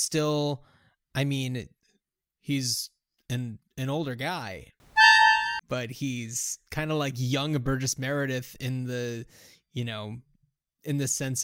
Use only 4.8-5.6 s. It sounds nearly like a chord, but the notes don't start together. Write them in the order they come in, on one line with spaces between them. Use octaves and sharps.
A5 G6 A#5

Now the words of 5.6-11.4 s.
but he's kind of like young Burgess Meredith in the, you know, in the sense